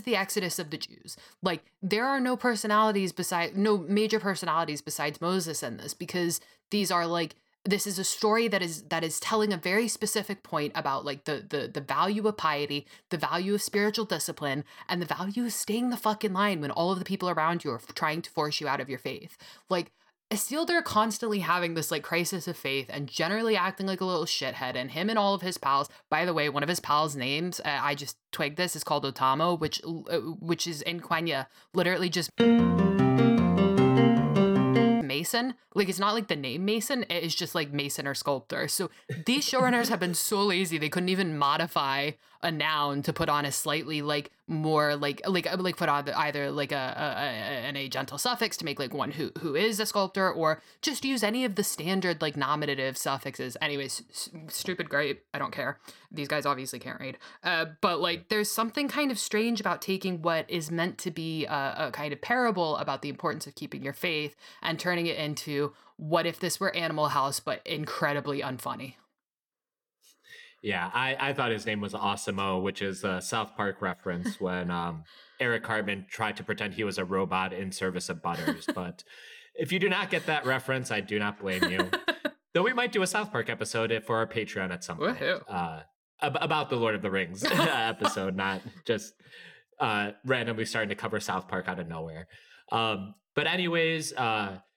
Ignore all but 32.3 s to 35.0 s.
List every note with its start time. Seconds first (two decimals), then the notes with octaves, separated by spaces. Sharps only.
32.40 A#3
32.59 F2
32.79 G3
32.99 C3
33.18 A#3
33.38 F2
33.58 G3
33.77 C3
33.97 A#3
34.17 D2
34.36 G3
34.56 C3
34.76 A#3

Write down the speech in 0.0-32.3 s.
the exodus of the Jews. Like there are no personalities beside, no major personalities besides Moses in this because these are like this is a story that is that is telling a very specific point about like the the the value of piety, the value of spiritual discipline, and the value of staying the fuck in line when all of the people around you are trying to force you out of your faith. Like Isildur constantly having this like crisis of faith and generally acting like a little shithead, and him and all of his pals. By the way, one of his pals' names uh, I just twigged this is called Ontamo, which uh, which is in Quenya literally just